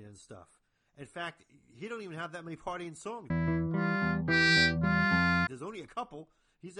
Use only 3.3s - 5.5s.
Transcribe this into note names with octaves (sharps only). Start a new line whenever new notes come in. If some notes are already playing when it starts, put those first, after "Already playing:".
Already playing: E2 E4
E3
G3 F4
E2
E3 G4
E2
G3 F4
F2